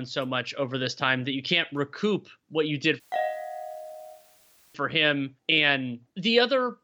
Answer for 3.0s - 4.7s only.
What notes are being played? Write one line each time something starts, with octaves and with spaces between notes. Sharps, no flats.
D#5 F5 F#5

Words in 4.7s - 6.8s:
for him. And the other